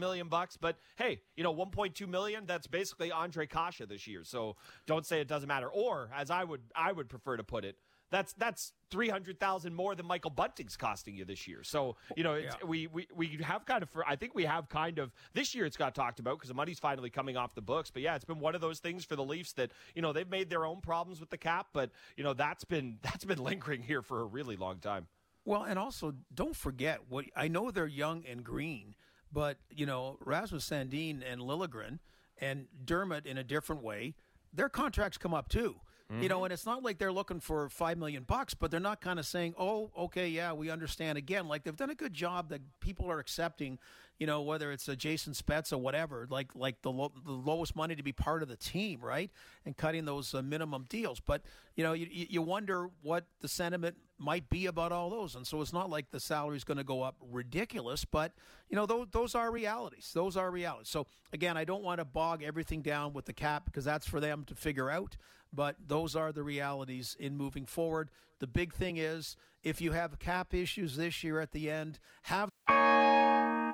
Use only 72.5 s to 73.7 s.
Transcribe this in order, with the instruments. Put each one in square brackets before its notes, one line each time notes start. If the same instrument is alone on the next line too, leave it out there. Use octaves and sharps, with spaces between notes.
[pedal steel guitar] A#3 D#4 C#6 [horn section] C#5 G#5